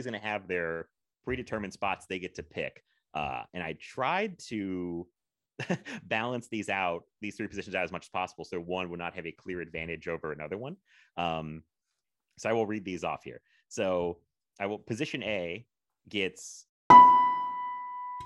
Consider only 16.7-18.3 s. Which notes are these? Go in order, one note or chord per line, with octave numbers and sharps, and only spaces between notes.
B5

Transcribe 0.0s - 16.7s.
going to have their predetermined spots they get to pick. Uh, and I tried to balance these out, these three positions out as much as possible, so one would not have a clear advantage over another one. Um, so I will read these off here. So I will position A gets